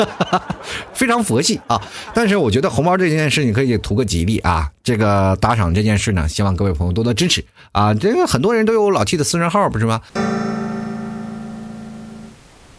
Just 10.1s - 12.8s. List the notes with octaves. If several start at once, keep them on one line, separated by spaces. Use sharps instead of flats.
A1 C#3 G3 A3 A4